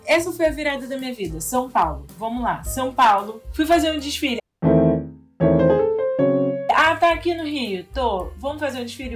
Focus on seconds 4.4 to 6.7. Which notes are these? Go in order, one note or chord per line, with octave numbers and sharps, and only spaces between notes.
E2 D#3 A3 C4 E4
E2 D#3 A3 C4 E4 C#5
C5
G#4
A4
C5
C#3 F#3 C4 C#5